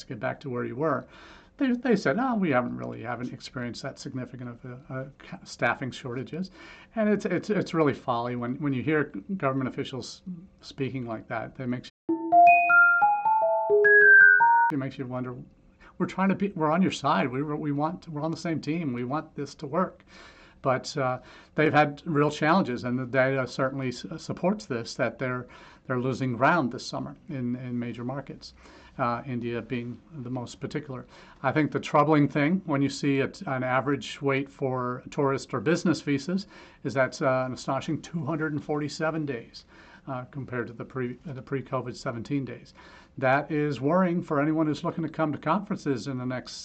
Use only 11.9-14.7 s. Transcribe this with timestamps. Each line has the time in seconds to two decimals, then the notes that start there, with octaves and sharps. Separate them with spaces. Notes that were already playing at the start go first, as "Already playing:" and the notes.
12.09 E4
12.32 F5
12.47 D#7
12.70 F6
13.02 G#5
13.25 A5
13.42 E5
13.70 G#4
13.84 G#6
14.01 G6
14.21 F#6
14.40 A#5